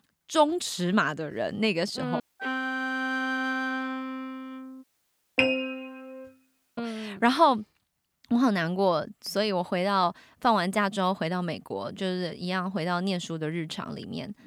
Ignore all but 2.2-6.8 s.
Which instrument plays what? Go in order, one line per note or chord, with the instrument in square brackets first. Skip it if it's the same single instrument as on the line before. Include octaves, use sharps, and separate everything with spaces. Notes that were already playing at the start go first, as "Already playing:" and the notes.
[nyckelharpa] C4 [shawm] G5
[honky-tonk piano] C4 D#7 F7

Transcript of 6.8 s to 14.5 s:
嗯然后我好难过，所以我回到放完假之后回到美国，就是一样回到念书的日常里面，